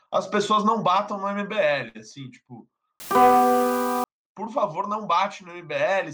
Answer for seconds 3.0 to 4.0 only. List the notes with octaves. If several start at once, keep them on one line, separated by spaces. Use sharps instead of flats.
B3 G4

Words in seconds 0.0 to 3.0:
as pessoas não batam no MBL. Assim, tipo,